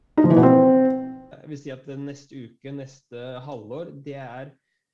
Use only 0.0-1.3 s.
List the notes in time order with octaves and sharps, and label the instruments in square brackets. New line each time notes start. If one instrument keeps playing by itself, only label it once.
[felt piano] D#4
F3
E3
B2
C4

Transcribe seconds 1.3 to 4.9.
vil si at neste uke, neste halvår, det er